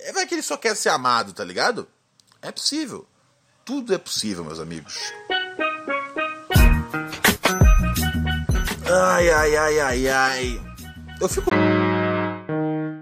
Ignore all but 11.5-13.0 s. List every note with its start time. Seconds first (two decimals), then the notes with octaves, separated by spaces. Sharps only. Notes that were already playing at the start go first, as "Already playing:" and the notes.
11.51 G#2 F#3 B6
12.49 D#3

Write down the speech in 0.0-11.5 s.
vai que ele só quer ser amado, tá ligado? É possível. Tudo é possível, meus amigos. Ai, ai, ai, ai, ai. Eu fico